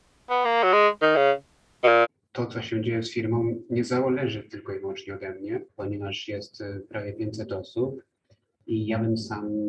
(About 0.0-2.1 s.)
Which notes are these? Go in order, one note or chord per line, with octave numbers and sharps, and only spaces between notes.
B3
A#3
F#3
G#3
D#3
C#3
B2
A#2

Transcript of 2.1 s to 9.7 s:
to, co się dzieje z firmą, nie zależy tylko i wyłącznie ode mnie, ponieważ jest prawie 500 osób i ja bym sam